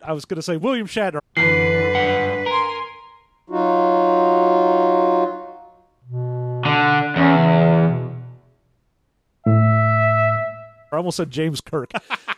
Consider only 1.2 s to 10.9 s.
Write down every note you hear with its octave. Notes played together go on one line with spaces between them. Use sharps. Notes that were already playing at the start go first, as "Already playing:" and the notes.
F#2 D3 E3 B4 C7
G2 F#5
A#4 G#5 C6
F#3 D#4 F4 F#4
B2
D3
E2 C#4
C#3
B2
A2 E5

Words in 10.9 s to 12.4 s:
I almost said James Kirk.